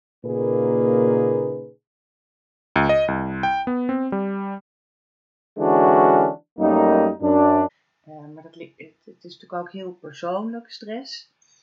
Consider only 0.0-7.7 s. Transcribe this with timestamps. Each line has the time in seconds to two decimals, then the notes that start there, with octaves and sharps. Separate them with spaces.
0.24 A#2 C#3 A#3 D#4 G#4 B4
2.76 C#2
2.89 D#5
3.08 C2
3.43 G5
3.67 B3
3.89 C4
4.12 G3
5.58 D3 E3 G#3 C#4 D4 F#4
6.59 F#2 G3 A3 A#3 D#4
7.23 F#2 D4